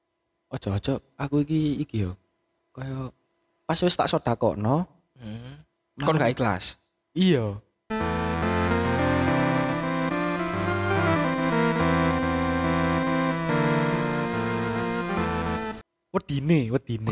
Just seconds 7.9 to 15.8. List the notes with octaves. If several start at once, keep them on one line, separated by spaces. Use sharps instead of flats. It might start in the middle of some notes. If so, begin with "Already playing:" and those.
Already playing: A3
E2
F2 A3
A#3
C3
D4
E3 D4
D4
E3
C4
F3 D4
E4
G2
F4
G4
E3 F4
E4
D4
C4
E3
A#3
A#3
E2 C4
E2
E3
E3
D3 A#3
F3
A2
F3
G3
E2 A3
A3